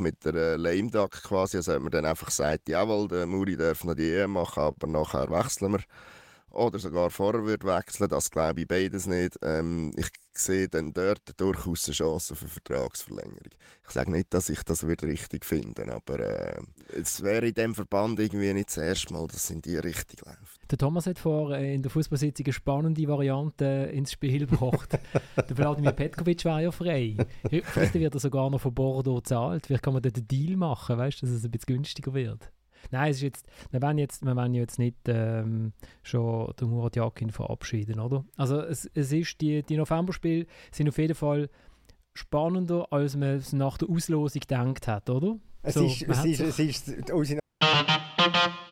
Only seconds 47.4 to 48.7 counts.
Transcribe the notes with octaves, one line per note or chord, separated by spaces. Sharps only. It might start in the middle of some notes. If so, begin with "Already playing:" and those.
D#3
D3
D#3
F3
F3